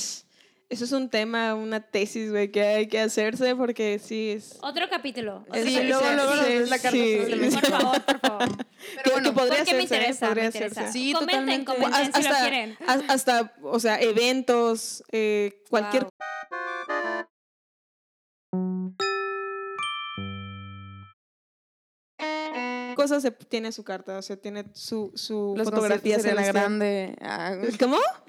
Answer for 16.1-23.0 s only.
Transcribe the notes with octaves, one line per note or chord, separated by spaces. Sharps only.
D#5 F#5 G5
F4 F#4 C5
D6
D4 F4 G#4 D5 D#5
A3 E4 B5
F#3
G4 E6 A6 D#7
D6 D7 G7
G2
D#4
B3